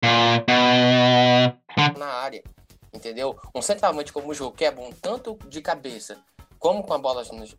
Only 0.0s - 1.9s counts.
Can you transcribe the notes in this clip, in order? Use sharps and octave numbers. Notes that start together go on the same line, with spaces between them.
A#2
B2
D3